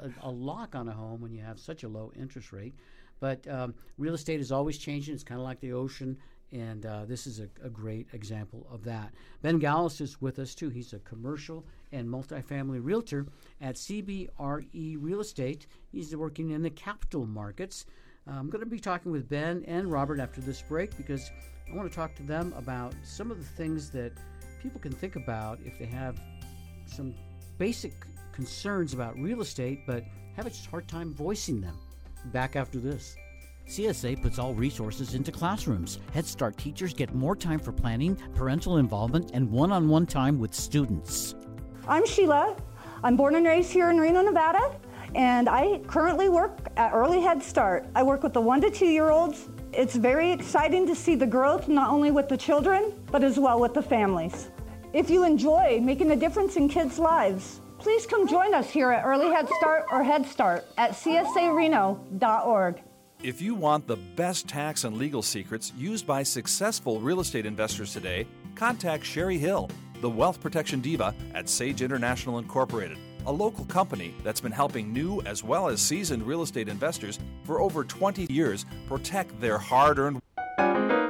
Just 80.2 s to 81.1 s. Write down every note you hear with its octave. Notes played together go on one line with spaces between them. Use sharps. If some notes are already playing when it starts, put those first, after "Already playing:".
F#5
G3 C#4 F4 F#5 G#5
G#3 C4
A#3 B3 D#4 B4 C#5